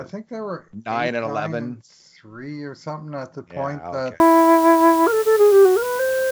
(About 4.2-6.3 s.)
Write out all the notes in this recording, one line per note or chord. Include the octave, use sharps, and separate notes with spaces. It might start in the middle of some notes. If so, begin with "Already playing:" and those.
Already playing: E4
A#4
A4
A4
G#4
G4
F#4
A#4
B4
C5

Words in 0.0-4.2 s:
think they were nine and eleven, and three or something at the point yeah, okay.